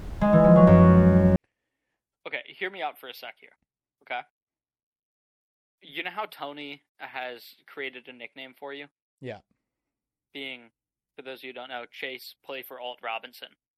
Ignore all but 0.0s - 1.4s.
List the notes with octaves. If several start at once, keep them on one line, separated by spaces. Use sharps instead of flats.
G#3
E3
F3
F#3
F#2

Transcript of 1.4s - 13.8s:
Okay, hear me out for a sec here. Okay. You know how Tony has created a nickname for you? Yeah. Being, for those of you who don't know, Chase play for Alt Robinson.